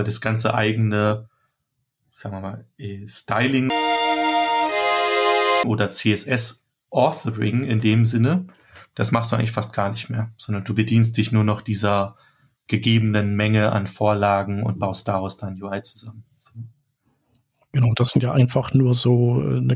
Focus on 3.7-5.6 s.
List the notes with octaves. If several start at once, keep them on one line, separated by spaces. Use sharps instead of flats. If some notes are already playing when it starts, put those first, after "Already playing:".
Already playing: D#4 A#4 F5
F4 G#4 C5 D#5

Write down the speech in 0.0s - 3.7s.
das ganze eigene, sagen wir mal, eh, Styling